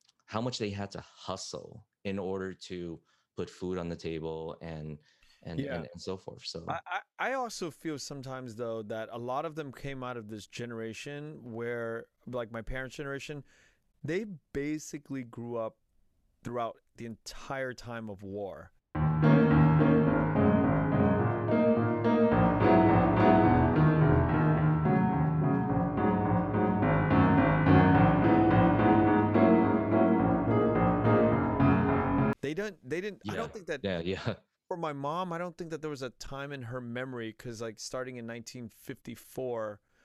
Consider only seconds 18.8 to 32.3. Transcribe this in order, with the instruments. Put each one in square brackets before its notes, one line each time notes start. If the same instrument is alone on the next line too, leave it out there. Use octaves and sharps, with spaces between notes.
[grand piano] D#2
D#3 A#3 C#4
D#2
D#3 A#3 C#4
G#1
F#2 C#3 G#3
G#1
F#2 C#3 G#3
A#2
A#3 D#4
A#2
A#3 D#4
A#1
G#2 F#3 B3 E4
A#1
G#2 F#3 B3 E4
E1
D#2 D#3
E1
D#2 D#3
D#2
C#3 F#3
D#2
C#3 F#3
A#1
G#2 F#3
A#1
G#2 F#3
G#1
F#2 D#3 F#3
G#1
F#2 D#3 F#3
A#1
G#2 E3 B3
A#1
G#2 E3 B3
G#2
F#3 A#3 C#4 E4
G#2
F#3 A#3 C#4 E4
A#1
A#2 A#3 D#4 G#4
A#1
A#2 A#3 D#4 G#4
F#1
F#2 C#3
F#1
C#3